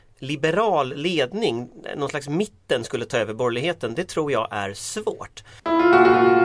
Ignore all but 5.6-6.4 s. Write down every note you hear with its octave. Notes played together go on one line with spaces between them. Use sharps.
E4
F4
A#2 F#4
F#4
F4